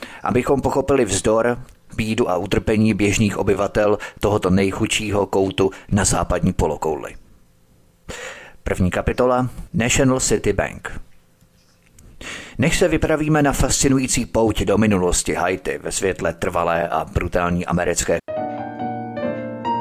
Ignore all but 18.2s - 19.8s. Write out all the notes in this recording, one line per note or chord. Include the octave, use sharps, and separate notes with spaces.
D#5
A#2 A3 D4 F#5
G5
A#2 A3 D4 F#5
D5
A#2 A3 D4 C5
A#2 A#5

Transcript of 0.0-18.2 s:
abychom pochopili vzdor, bídu a utrpení běžných obyvatel tohoto nejchudšího koutu na západní polokouli. První kapitola National City Bank. Než se vypravíme na fascinující pouť do minulosti Haiti ve světle trvalé a brutální americké